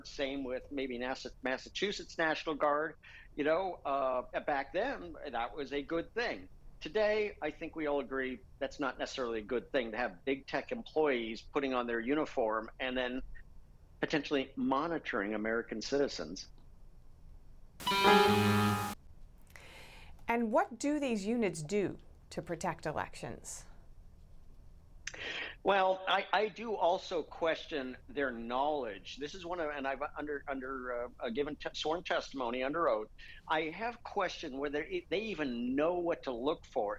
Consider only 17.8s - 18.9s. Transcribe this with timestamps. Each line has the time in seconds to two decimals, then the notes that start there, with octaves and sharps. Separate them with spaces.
17.87 G4 B5
18.04 G3 G#3 G#4
18.28 G#2